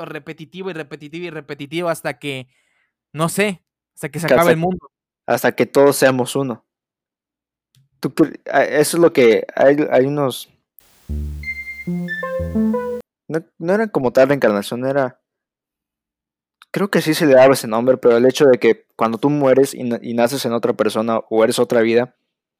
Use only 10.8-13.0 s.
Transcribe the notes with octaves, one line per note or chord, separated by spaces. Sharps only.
D2
C7
F3
A6
C5
E2
A3
B4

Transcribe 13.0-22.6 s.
No, no eran como tal reencarnación, era creo que sí se le daba ese nombre, pero el hecho de que cuando tú mueres y, naces en otra persona o eres otra vida,